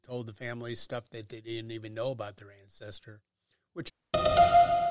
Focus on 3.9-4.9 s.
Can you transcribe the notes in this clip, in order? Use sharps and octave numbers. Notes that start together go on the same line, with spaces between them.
D#5
D#5
F5